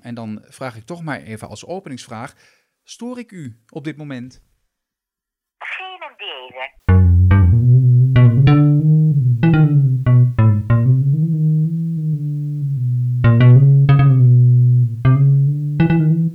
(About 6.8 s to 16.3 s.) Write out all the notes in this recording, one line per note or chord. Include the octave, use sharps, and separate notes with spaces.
F#2
F2
F#2
G2
F2
A#2
B2
C3
B2
C3
B2
A#2
C#3
D3
D#3
C#3
B2
A#2
E3
D#3
D3
C#3
C3
B2
A2
G#2
A#2
C3
C#3
D#3
E3
D#3
E3
D#3
D3
C#3
B2
A#2
B2
C#3
C#3
C#3
C3
B2
A#2
C3
C#3
D3
E3
E3
D#3
E3